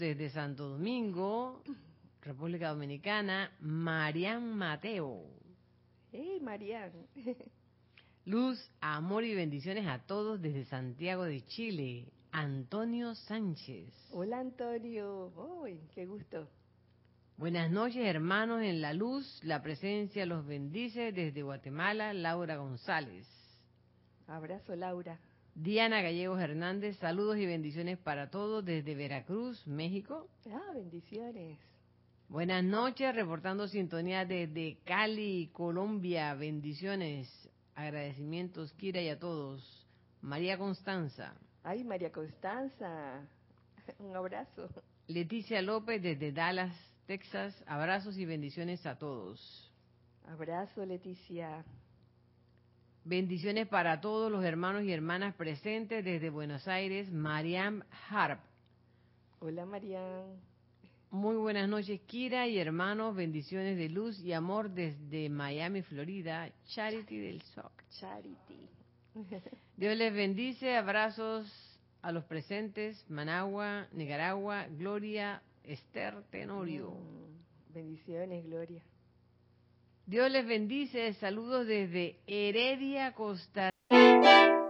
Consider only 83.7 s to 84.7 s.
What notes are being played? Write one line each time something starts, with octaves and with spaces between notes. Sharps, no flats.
B3 F4 A4
E4 G4 D5